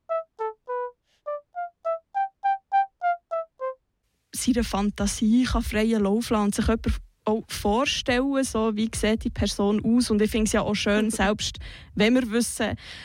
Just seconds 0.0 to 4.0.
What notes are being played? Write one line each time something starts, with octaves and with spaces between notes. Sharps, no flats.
E5
A4
B4
D5
F5
E5
G5
G5
G5
F5
E5
C5